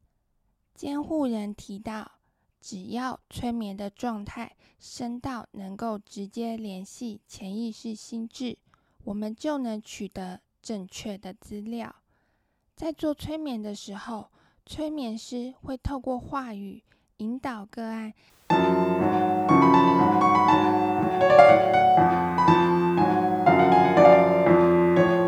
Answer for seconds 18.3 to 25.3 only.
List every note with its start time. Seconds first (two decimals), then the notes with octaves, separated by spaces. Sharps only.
18.50 F#2 F3 A5
18.99 G#2 F#3
19.49 F#2 C#3 F3 C#6
19.62 B5
19.74 A5
19.87 B5
19.99 G#2 F#3
20.21 C#6
20.35 B5
20.48 G#2 F#3 A5
20.98 A2 F#3
21.21 C#5
21.30 D5
21.39 F5
21.48 A2 F#3 F#5
21.74 F#5
21.97 F2 F3
22.38 B5
22.48 F2 F3 A5
22.97 G#2 F#3 G#5
23.46 F#2 D3 F3 F5
23.59 F#5
23.72 G#5
23.85 F#5
23.97 F#2 F3 D5
24.05 F5
24.13 D5
24.46 F2 F3
24.96 A2 F3 C#5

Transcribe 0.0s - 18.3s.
监护人提到，只要催眠的状态升到能够直接联系潜意识心智，我们就能取得。正确的资料，在做催眠的时候，催眠师会透过话语引导个案